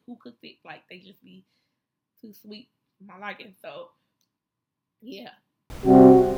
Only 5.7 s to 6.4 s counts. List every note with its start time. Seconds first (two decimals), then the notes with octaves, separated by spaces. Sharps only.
5.86 C3 G3 C4 F#4